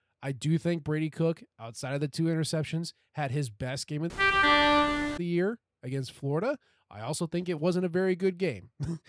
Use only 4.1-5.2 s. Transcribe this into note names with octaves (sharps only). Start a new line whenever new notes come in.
G4
G4
D4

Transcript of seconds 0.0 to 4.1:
I do think Brady Cook, outside of the two interceptions, had his best game of